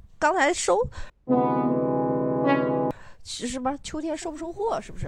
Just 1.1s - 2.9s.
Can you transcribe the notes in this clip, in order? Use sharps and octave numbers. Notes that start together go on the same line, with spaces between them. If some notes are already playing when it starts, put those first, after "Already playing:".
D2 C3 E3 G#3 B3
C#4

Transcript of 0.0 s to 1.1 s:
刚才收